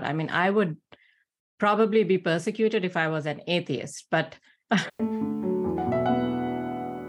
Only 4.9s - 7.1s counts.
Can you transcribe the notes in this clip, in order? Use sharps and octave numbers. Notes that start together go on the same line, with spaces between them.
A3
D3
F#3
E2
F#5
B2
E5
B3 F#5